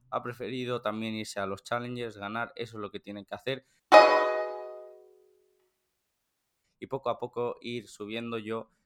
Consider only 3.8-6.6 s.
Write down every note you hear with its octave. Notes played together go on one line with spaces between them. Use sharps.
F#4 G#4 B4 D#5